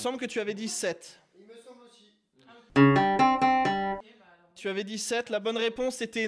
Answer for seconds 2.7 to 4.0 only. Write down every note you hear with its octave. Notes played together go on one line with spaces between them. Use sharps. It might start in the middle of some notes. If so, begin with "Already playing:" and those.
C#3
G3
C4
C4
G3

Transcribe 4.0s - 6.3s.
bah. Tu avais dit 7, la bonne réponse était